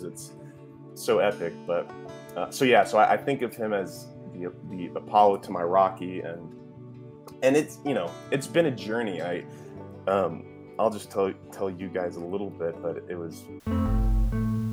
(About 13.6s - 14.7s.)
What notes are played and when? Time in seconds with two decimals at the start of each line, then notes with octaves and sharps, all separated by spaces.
13.67 F2 A3 C4
13.85 F#1 A2
14.32 A2 A3